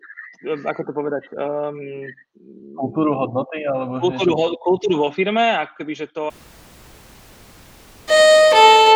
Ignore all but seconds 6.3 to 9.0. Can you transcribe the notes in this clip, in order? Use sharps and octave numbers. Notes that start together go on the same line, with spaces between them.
D#5
A4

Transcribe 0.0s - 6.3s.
ako to povedať? Um, kultúru hodnoty? Alebo kultúru, kultúru vo firme, ako keby, že to,